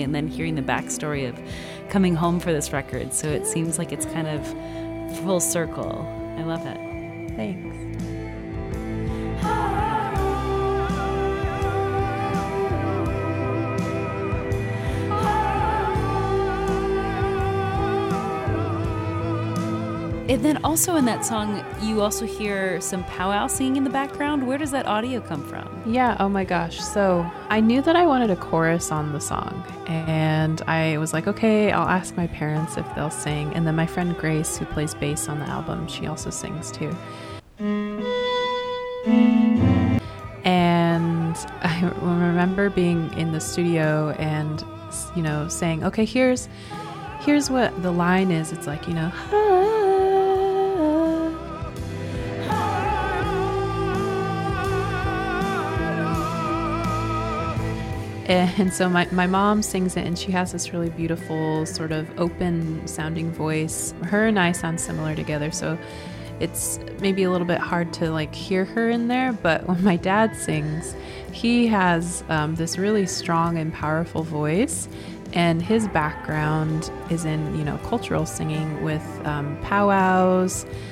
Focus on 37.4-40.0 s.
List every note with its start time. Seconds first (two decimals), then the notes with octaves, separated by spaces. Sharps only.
37.60 G#3
38.02 B4
39.05 A3 B3
39.57 F#2 A2 C4